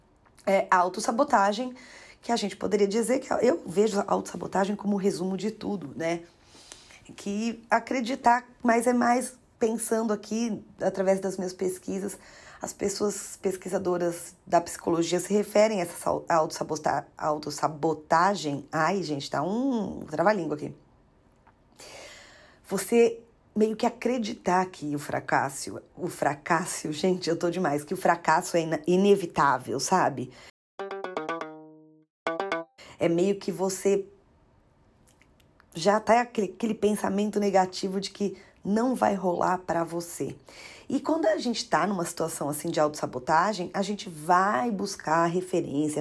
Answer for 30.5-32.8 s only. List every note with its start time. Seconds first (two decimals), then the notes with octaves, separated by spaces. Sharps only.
30.79 G3
30.91 G3
31.04 F#3
31.17 D#3
31.29 E3
31.41 D#3
32.27 E3
32.40 G3
32.52 E3